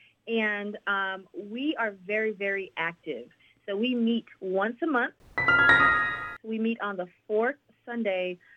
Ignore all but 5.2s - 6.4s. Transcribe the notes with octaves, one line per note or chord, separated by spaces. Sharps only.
B6
F6
G#6
A#6
D#6